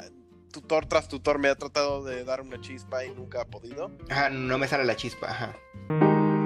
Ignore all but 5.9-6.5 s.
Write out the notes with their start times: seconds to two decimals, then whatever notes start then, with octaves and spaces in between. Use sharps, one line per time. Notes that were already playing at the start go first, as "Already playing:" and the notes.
Already playing: D#3
6.01 G#3 D#4 G4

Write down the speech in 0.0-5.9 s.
tutor tras tutor me ha tratado de dar una chispa y nunca ha podido. Ajá, no me sale la chispa, ajá.